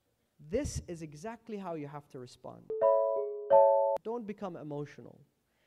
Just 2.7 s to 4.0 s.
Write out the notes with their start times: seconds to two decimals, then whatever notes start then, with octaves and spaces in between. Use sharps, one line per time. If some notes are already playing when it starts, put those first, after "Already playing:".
Already playing: A4
2.81 C#5 E5 B5
3.16 G#4
3.50 C#5 E5 A5